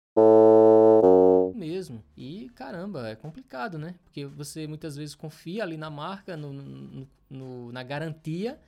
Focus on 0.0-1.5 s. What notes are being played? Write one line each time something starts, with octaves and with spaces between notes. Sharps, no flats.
A2
F#2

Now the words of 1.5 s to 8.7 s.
mesmo. E caramba, é complicado, né? Porque você muitas vezes confia ali na marca, no, no, no na garantia,